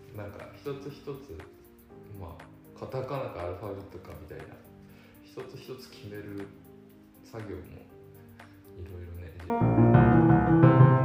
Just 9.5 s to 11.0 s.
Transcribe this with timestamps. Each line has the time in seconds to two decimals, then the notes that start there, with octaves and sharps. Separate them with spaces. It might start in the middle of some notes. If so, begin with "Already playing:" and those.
Already playing: A#3
9.61 A#1
9.77 A#2
9.94 C2
10.11 E3
10.29 C2
10.46 E3
10.63 C3
10.80 C3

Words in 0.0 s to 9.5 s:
なんか一つ一つまあカタカナかアルファベットかみたいな。一つ一つ決める作業もいろいろね